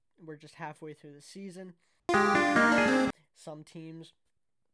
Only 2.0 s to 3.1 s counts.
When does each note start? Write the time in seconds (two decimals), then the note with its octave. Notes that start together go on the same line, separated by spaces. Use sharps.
2.09 F4
2.14 G#3 G4
2.35 D4 F4
2.56 A#3 D#4
2.72 D4
2.78 G#4
2.88 C4